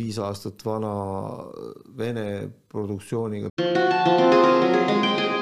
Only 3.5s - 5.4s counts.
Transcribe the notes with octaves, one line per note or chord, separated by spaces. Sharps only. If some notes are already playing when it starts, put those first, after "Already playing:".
F3
F#4
A5
F3
C4
G#4
A#4
F#3
G#4
G#3
G5
G#4